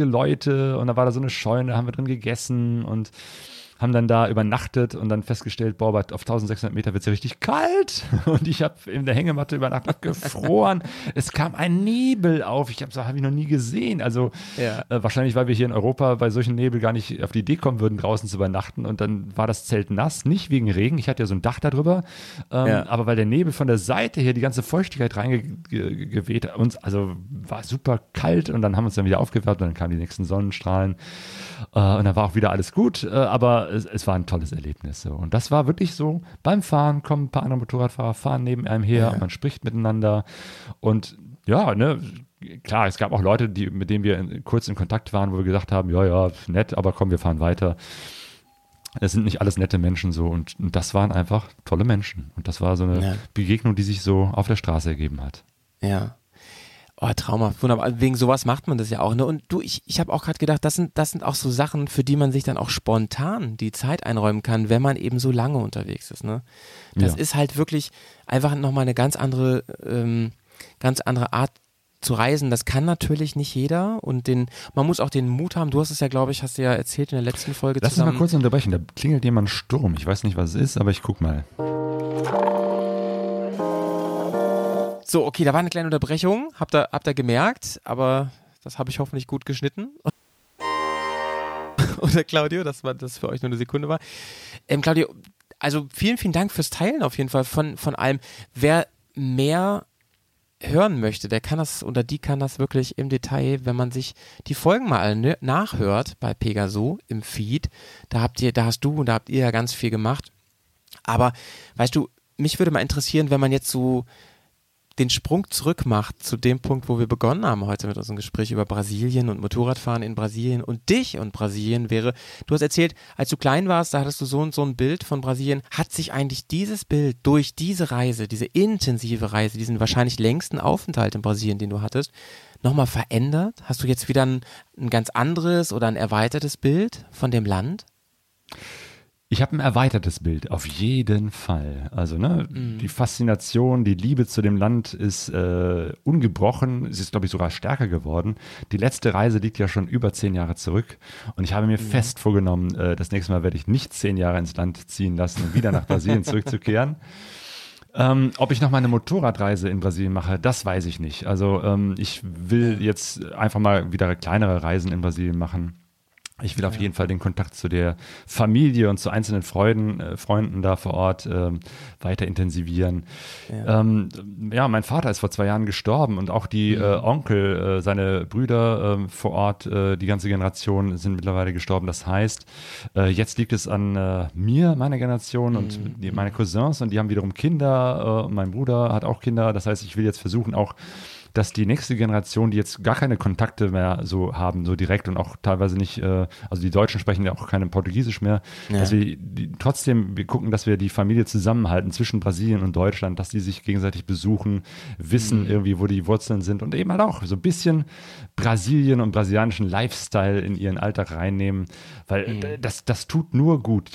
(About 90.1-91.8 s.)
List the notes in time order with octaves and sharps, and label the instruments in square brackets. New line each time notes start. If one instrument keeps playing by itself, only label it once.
[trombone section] D#2 [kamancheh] G4 A#5 [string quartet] C6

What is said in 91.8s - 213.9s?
Oder Claudio, dass das für euch nur eine Sekunde war. Ähm, Claudio, also vielen, vielen Dank fürs Teilen auf jeden Fall von, von allem. Wer mehr hören möchte, der kann das oder die kann das wirklich im Detail, wenn man sich die Folgen mal ne- nachhört bei Pegaso im Feed. Da habt ihr, da hast du und da habt ihr ja ganz viel gemacht. Aber weißt du, mich würde mal interessieren, wenn man jetzt so den Sprung zurück macht zu dem Punkt, wo wir begonnen haben heute mit unserem Gespräch über Brasilien und Motorradfahren in Brasilien und dich und Brasilien wäre, du hast erzählt, als du klein warst, da hattest du so und so ein Bild von Brasilien. Hat sich eigentlich dieses Bild durch diese Reise, diese intensive Reise, diesen wahrscheinlich längsten Aufenthalt in Brasilien, den du hattest, nochmal verändert? Hast du jetzt wieder ein, ein ganz anderes oder ein erweitertes Bild von dem Land? Ich habe ein erweitertes Bild, auf jeden Fall. Also, ne, die Faszination, die Liebe zu dem Land ist äh, ungebrochen. Es ist, glaube ich, sogar stärker geworden. Die letzte Reise liegt ja schon über zehn Jahre zurück. Und ich habe mir fest vorgenommen, äh, das nächste Mal werde ich nicht zehn Jahre ins Land ziehen lassen, um wieder nach Brasilien zurückzukehren. Ähm, ob ich noch mal eine Motorradreise in Brasilien mache, das weiß ich nicht. Also ähm, ich will jetzt einfach mal wieder kleinere Reisen in Brasilien machen. Ich will auf jeden Fall den Kontakt zu der Familie und zu einzelnen Freuden, äh, Freunden da vor Ort ähm, weiter intensivieren. Ja. Ähm, ja, mein Vater ist vor zwei Jahren gestorben und auch die äh, Onkel, äh, seine Brüder äh, vor Ort, äh, die ganze Generation sind mittlerweile gestorben. Das heißt, äh, jetzt liegt es an äh, mir, meiner Generation und die, meine Cousins und die haben wiederum Kinder. Äh, mein Bruder hat auch Kinder. Das heißt, ich will jetzt versuchen, auch dass die nächste Generation, die jetzt gar keine Kontakte mehr so haben, so direkt und auch teilweise nicht, äh, also die Deutschen sprechen ja auch kein Portugiesisch mehr, Ja. dass wir die, trotzdem, wir gucken, dass wir die Familie zusammenhalten zwischen Brasilien und Deutschland, dass die sich gegenseitig besuchen, wissen irgendwie, wo die Wurzeln sind und eben halt auch so ein bisschen Brasilien und brasilianischen Lifestyle in ihren Alltag reinnehmen, weil äh, das, das tut nur gut.